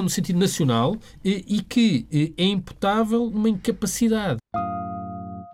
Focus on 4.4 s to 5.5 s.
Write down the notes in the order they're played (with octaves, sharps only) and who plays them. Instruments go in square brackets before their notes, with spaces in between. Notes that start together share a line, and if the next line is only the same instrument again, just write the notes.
[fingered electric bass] F#2 A2 [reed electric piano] F5 D#6